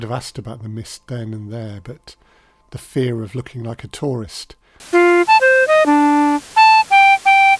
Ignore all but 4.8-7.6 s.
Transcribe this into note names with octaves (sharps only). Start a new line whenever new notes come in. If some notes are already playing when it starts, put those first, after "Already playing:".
F4
A5
C5
D#5
D4
A5
G5
G5